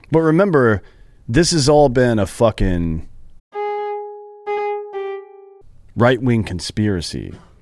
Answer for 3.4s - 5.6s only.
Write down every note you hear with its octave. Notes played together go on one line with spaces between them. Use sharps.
G#4
G#4
G4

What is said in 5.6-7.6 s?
right wing conspiracy.